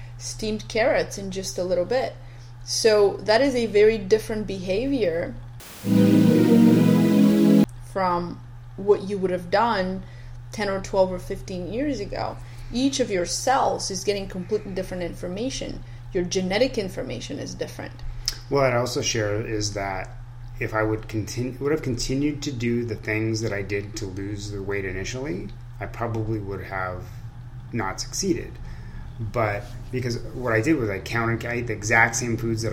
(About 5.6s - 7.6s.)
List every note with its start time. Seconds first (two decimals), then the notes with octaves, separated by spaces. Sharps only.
5.82 A2 E3 G3 C4 D#4 B4
6.23 A#2 F#3 A#3 D#4 A#4
6.64 E3 G#3 B3 E4 B4
7.05 E3 G#3 C#4 E4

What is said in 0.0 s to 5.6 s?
steamed carrots in just a little bit. So that is a very different behavior